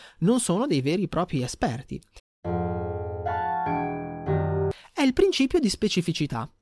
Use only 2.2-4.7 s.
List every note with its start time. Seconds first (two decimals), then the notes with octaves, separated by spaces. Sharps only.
2.44 F2 G#2
3.26 F5 F#5 G#5 A5 B5 C#6
3.66 E1 G5 G#6 C#7 D7
4.26 D#1 F#2 D#3 F#4 G4 A#6